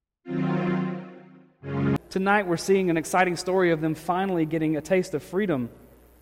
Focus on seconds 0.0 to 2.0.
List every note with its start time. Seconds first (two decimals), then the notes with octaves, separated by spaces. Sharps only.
0.23 D#3 F#3 C4 F4
1.60 F#2 C#3 G#3 C#4 F4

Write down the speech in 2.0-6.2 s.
tonight we're seeing an exciting story of them finally getting a taste of freedom.